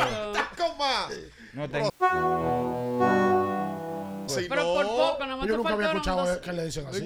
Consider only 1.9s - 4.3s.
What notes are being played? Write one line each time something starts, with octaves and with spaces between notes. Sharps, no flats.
F#4
E2
B2
B2
G2 F#4
G2
E3
G2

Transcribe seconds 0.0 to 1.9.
valor. ¡Taco más! No Pero tengo.